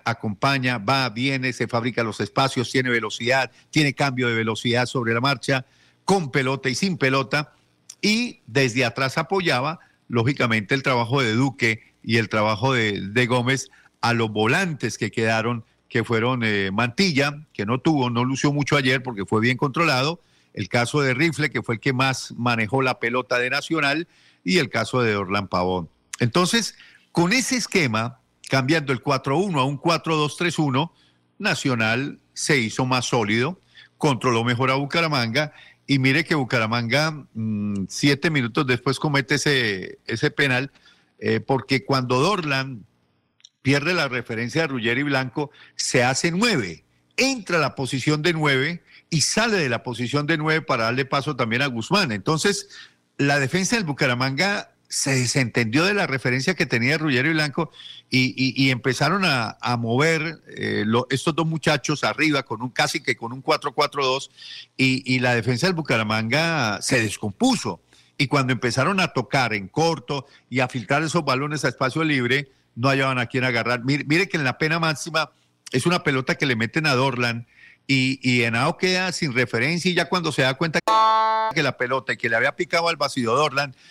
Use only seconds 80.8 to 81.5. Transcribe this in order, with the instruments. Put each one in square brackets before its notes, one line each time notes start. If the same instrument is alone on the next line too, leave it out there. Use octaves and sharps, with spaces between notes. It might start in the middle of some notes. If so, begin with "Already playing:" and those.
[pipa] A3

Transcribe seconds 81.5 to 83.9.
que la pelota y que le había picado al vacío Dorlan,